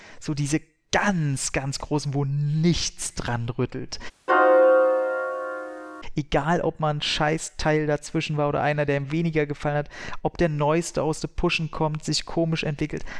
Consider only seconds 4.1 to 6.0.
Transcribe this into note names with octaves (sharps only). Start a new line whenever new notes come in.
D#4 F4 F#4 C5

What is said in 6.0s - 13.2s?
Egal, ob man ein Scheißteil dazwischen war oder einer, der ihm weniger gefallen hat, ob der neueste aus der Pushen kommt, sich komisch entwickelt.